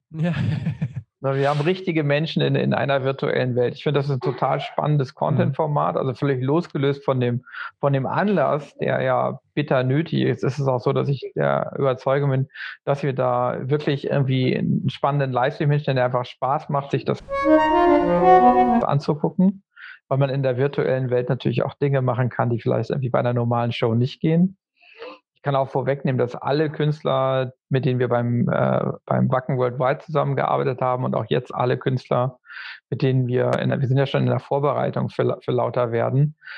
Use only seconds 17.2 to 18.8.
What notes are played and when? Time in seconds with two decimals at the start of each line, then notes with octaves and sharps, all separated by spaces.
17.31 C#5
17.44 D#4
17.58 A#5
17.71 F4
17.86 D4
18.00 F3
18.19 F#4
18.39 B3
18.53 F#4
18.66 A#3